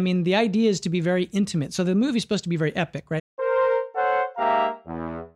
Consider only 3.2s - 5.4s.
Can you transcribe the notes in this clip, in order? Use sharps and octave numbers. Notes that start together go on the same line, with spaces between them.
A#4 C5
A4 C5 C#5 F#5
G#2 A#3 G4 E5 F5 A#5
E2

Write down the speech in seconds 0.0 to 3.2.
I mean, the idea is to be very intimate. So the movie's supposed to be very epic, right?